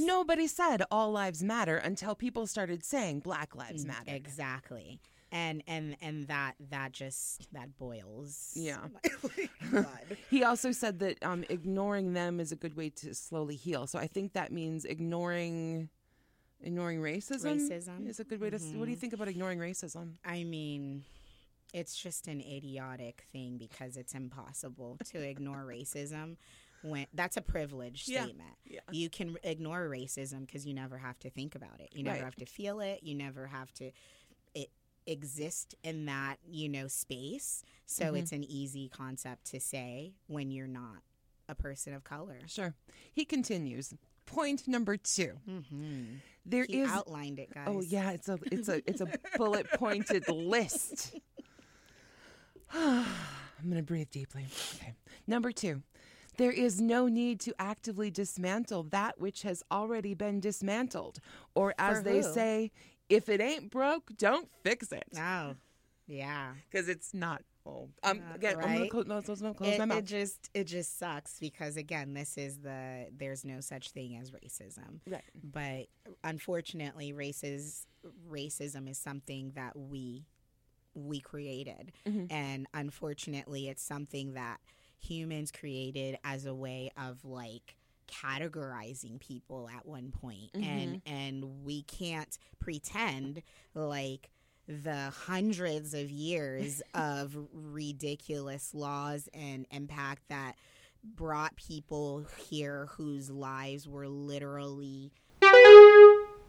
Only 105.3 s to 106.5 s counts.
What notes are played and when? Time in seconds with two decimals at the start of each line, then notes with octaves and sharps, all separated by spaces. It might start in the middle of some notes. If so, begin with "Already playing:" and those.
105.42 G4
105.53 B4
105.64 G#4